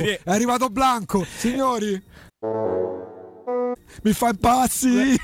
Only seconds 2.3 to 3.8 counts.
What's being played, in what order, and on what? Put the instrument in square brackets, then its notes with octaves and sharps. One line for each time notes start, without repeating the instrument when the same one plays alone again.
[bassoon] A2
A2
F#2
B3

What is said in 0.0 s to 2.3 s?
È arrivato Blanco, signori.